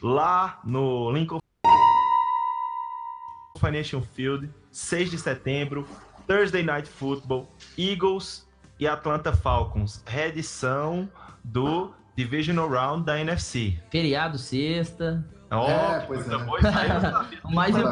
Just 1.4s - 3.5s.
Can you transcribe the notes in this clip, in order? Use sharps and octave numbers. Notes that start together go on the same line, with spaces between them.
A#5 B5